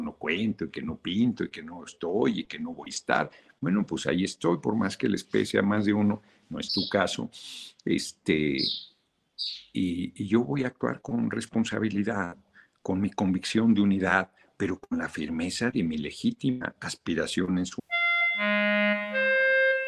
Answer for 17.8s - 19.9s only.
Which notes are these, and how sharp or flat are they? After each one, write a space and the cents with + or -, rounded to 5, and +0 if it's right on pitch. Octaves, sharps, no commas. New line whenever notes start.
F5 -20
G#3 -5
C5 +20